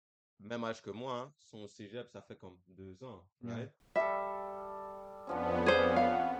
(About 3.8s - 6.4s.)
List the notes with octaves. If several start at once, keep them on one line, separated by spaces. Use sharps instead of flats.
G3 A4 E5
F2 D3 F3 B3 C#4
C#3 C#4 D4 G#4 C5
C#5 F5 F#5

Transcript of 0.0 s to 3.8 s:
même âge que moi, hein, sont au cégep, ça fait comme deux ans, right?